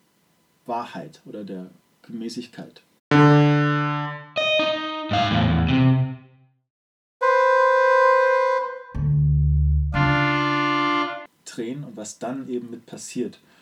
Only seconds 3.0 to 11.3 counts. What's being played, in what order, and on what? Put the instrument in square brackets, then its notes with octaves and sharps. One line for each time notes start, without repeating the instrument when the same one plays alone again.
[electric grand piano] D3
[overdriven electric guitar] D#5
D#4
G#2 F5
E2 A2
E2
C3
[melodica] B4 C5
[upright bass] D2
[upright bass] C#3 [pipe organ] D4 F4